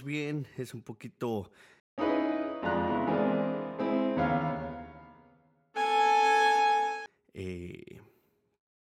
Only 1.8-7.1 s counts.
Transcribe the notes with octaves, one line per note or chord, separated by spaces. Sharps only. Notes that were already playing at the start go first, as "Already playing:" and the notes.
C#4 D#4 E4 G#4 B4 D#5
F2 G#3 D4 F4 A#5 F#6
C#3 B3 E4
E3 G#3 B3 C4 D4 A#4
G#3 C4 E4
D#2 C#3 B3 C#5 F5
A4 G#5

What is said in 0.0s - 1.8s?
bien. Es un poquito...